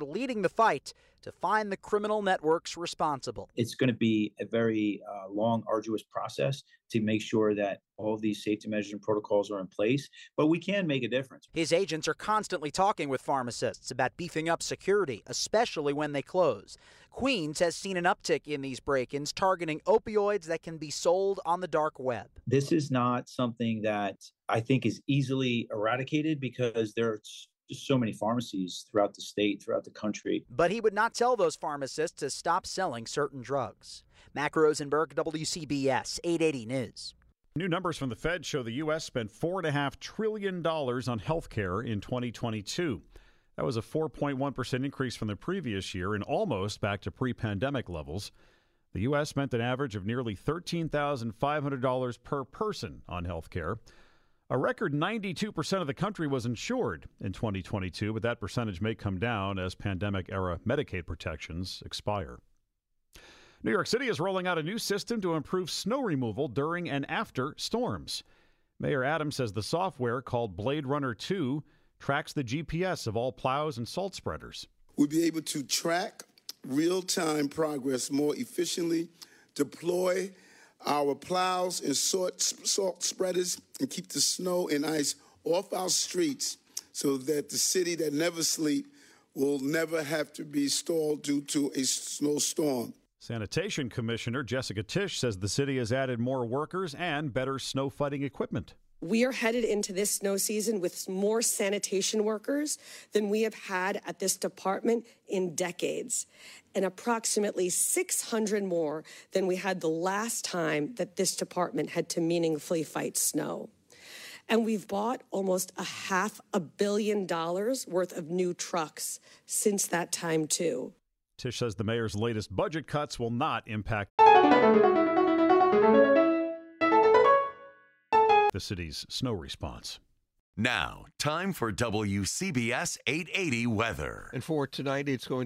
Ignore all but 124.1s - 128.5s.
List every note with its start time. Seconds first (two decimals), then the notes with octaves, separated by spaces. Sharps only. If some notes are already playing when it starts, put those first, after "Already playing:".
124.19 A4 A5
124.26 G#4 G#5
124.35 F#4 F#5
124.43 D4 D5
124.51 B3 B4
124.62 A3 A4
124.74 G#3 G#4
124.83 F#4
124.96 E4
125.06 E4
125.17 F#4
125.27 E4
125.38 E4
125.49 F#4
125.60 F#4
125.72 G#3 G#4
125.82 A3 A4
125.93 C#4 C#5
126.04 C#4 C#5
126.15 E4 E5
126.81 E4 E5
126.92 A4 A5
127.03 A4 A5
127.14 B4 B5
127.24 C#5 C#6
128.13 A4 A5
128.29 G#4 G#5